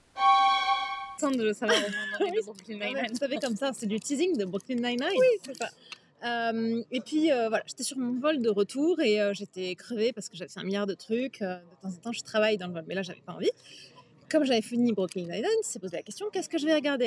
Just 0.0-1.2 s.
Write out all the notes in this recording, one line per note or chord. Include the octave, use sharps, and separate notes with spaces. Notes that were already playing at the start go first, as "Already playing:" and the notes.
G5 C#6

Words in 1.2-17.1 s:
contente de le savoir au moment donné de Oui, Brooklyn Ah Nine-Nine. vous savez comme ça, c'est du teasing de Brooklyn Nine-Nine. Oui, c'est ça. Euh, et puis euh, voilà, j'étais sur mon vol de retour et euh, j'étais crevée parce que j'avais fait un milliard de trucs. De temps en temps, je travaille dans le vol, mais là, j'avais pas envie. Comme j'avais fini Brooklyn Nine-Nine, c'est posé la question qu'est-ce que je vais regarder?